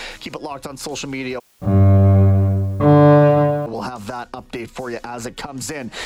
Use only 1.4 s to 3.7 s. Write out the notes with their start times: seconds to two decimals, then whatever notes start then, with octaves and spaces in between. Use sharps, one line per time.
1.64 G2
2.82 D3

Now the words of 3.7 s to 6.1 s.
We'll have that update for you as it comes in.